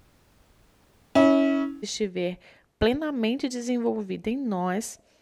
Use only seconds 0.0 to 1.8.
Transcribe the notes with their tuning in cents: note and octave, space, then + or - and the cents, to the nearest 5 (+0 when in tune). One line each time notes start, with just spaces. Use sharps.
C#4 +0 E4 -35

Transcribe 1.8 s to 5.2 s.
estiver plenamente desenvolvida em nós,